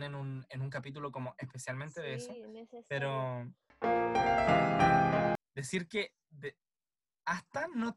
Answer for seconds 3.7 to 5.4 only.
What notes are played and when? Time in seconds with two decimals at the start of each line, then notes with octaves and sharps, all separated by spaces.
3.82 A#2 F3 A#3
4.15 C3 F3 A#3 G5
4.26 F5
4.38 E5
4.47 C3 E3 G#3 F5
4.79 C3 E3 G#3 G5
5.13 A#2 G#3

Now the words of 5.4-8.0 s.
decir que de- hasta no